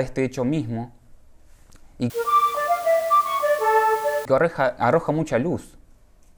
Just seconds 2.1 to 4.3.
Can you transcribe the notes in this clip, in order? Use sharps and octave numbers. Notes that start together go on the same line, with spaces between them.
A#4
D6
D5
F5
E5
D6
C#6
D5
A4
D5